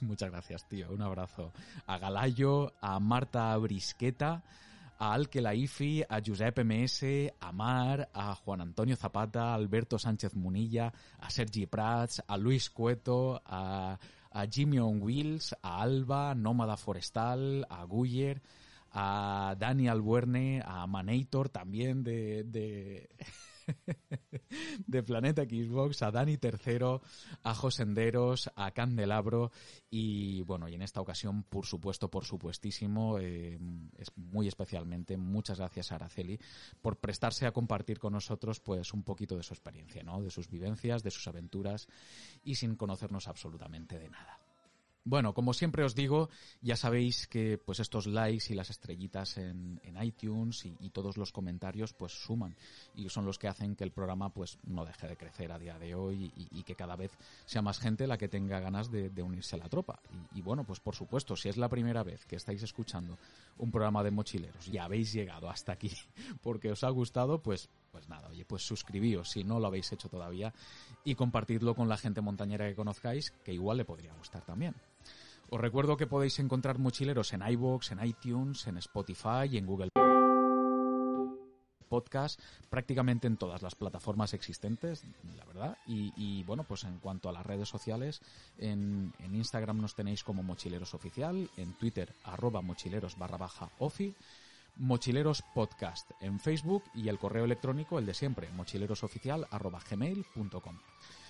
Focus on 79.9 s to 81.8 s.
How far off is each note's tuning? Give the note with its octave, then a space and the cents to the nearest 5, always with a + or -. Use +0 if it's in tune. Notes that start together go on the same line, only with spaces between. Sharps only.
C4 -30 G4 +5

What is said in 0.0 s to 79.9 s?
Muchas gracias, tío. Un abrazo. A Galayo, a Marta Brisqueta, a Alke Laifi, a Josep MS, a Mar, a Juan Antonio Zapata, a Alberto Sánchez Munilla, a Sergi Prats, a Luis Cueto, a, a Jimmy on Wheels, a Alba, Nómada Forestal, a Guyer, a Dani Albuerne, a Manator también de, de Planeta Xbox, a Dani Tercero, a Josenderos, a Candelabro y bueno, y en esta ocasión, por supuesto, por supuestísimo, eh, es muy especialmente muchas gracias a Araceli por prestarse a compartir con nosotros pues un poquito de su experiencia, ¿no? De sus vivencias, de sus aventuras y sin conocernos absolutamente de nada. Bueno, como siempre os digo, ya sabéis que pues estos likes y las estrellitas en, en iTunes y, todos los comentarios pues suman y son los que hacen que el programa pues no deje de crecer a día de hoy y, que cada vez sea más gente la que tenga ganas de, de unirse a la tropa. Y, y, bueno, pues por supuesto, si es la primera vez que estáis escuchando un programa de mochileros y habéis llegado hasta aquí porque os ha gustado, pues pues nada, oye, pues suscribíos si no lo habéis hecho todavía y compartidlo con la gente montañera que conozcáis, que igual le podría gustar también. Os recuerdo que podéis encontrar mochileros en iVoox, en iTunes, en Spotify y en Google